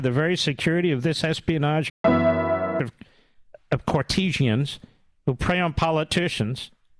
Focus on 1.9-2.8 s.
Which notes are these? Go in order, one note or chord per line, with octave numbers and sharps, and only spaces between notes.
F#2 E3 B3 E5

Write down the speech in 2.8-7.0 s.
of, of Cartesians who prey on politicians